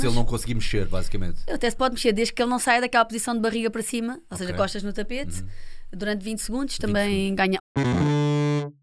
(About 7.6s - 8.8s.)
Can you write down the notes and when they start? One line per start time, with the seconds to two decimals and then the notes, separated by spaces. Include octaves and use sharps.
7.77 C#3
7.84 B2
7.92 F2
8.00 D3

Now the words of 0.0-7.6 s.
se ele não conseguir mexer, basicamente. Ele até se pode mexer, desde que ele não saia daquela posição de barriga para cima, ou seja, Ok. Uhum. costas no tapete, durante 20 segundos, também ganha.